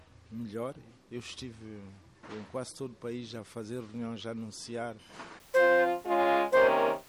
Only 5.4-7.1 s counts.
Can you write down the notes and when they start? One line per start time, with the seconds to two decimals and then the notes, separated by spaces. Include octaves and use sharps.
5.54 F3 C4 F4 C5
6.03 C#3 G#3 C#4 F4
6.52 C3 D#3 A#3 C#4 C5